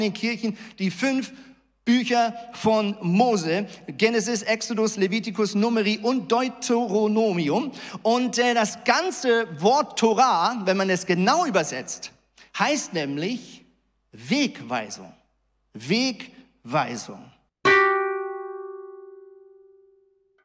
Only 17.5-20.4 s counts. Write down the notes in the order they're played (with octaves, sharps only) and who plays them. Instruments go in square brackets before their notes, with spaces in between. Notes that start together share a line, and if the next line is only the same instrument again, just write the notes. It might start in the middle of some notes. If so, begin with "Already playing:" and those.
[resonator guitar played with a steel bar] F#4 G4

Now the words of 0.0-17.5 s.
den Kirchen die fünf Bücher von Mose, Genesis, Exodus, Leviticus, Numeri und Deuteronomium. Und äh, das ganze Wort Torah, wenn man es genau übersetzt, heißt nämlich Wegweisung. Wegweisung.